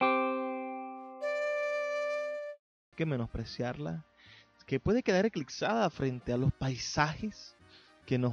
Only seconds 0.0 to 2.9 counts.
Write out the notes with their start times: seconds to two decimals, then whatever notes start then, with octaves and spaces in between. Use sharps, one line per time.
0.01 C4 G4
1.21 D5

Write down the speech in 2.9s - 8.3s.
que menospreciarla, que puede quedar eclipsada frente a los paisajes que nos